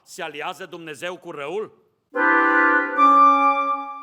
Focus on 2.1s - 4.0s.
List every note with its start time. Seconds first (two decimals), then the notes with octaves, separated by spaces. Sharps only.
2.15 C4 D4 E4 F4 G4 B4
2.96 C#4 D6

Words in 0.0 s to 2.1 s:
Se aliază Dumnezeu cu răul?